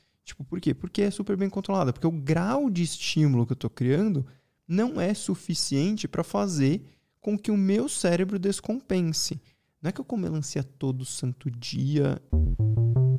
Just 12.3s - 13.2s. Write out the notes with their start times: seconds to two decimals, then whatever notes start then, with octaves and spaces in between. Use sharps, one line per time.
12.33 D#2
12.46 F1
12.59 A2
12.77 A#2
12.96 C3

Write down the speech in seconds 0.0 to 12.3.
Tipo, por quê? Porque é super bem controlada. Porque o grau de estímulo que eu tô criando não é suficiente para fazer com que o meu cérebro descompense. Não é que eu como melancia todo santo dia.